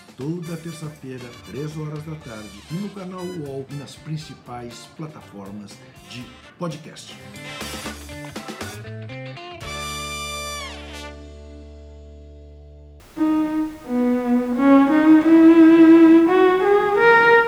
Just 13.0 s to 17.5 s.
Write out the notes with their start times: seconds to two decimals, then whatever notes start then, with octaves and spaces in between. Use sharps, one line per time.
13.18 D#4
13.87 B3
14.56 C#4
14.91 D#4
15.25 E4
16.29 F#4
16.64 G#4
16.99 A#4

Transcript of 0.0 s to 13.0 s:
Toda terça-feira, 3 horas da tarde, e no canal UOL e nas principais plataformas de podcast.